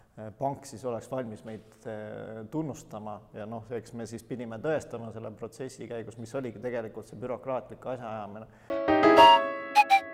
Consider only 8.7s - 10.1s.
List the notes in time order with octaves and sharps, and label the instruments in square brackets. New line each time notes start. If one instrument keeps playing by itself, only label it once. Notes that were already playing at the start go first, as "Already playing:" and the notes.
Already playing: [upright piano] C#4 E4
D#4 G4
E4 G#4
[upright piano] C#5 E5 [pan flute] A#5
[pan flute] G#5
G5